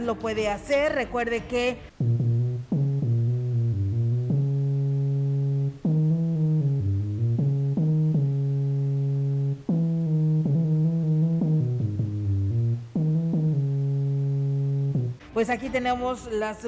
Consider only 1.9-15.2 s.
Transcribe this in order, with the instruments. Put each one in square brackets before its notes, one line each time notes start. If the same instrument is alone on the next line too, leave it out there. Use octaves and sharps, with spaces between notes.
[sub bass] A#2
A#2
B2
D#3
C#3
A#2
B2
A#2
G2
A#2
B2
C#3
D#3
E3
D#3
C#3
G2
G#2
A#2
C#3
D#3
C#3
E3
D#3
C#3
E3
D#3
E3
D#3
E3
D#3
B2
G#2
G#2
G2
A#2
D#3
E3
D#3
C#3
B2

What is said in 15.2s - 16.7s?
pues aquí tenemos las